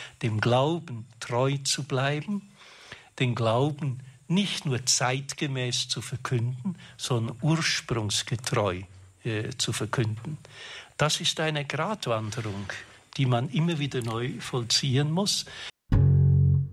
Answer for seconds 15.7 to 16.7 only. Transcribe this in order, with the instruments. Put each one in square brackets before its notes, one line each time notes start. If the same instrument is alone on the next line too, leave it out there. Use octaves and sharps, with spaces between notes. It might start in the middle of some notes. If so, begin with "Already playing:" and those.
[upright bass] F#2 C#3